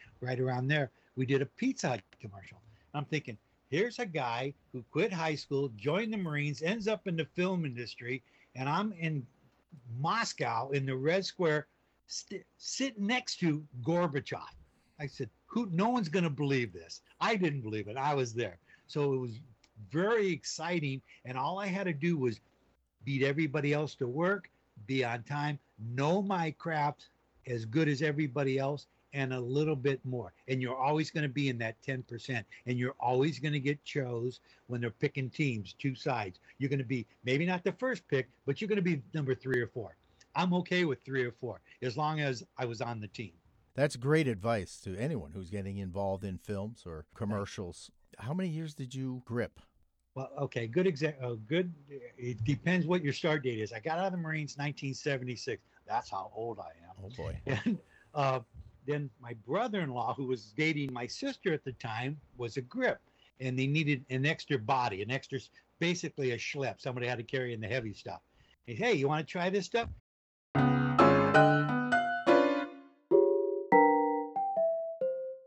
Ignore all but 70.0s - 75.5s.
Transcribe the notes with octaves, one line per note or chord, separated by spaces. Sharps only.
C#2 B3
G#1 G#3 C#4 F4 G#5 E6
D3 D#5 G5 F#6
B3
F5 F#6
C#4 D4 F4 B4
F4 G4 G#4 C#5
D4 A#4 B4 G5 A#5 B6
G5
E5
C5